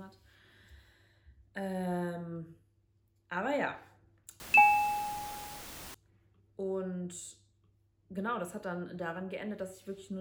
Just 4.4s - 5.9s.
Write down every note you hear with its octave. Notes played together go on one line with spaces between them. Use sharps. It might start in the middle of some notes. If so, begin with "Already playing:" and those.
G#5 E7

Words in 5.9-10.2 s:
Und genau, das hat dann daran geendet, dass ich wirklich nur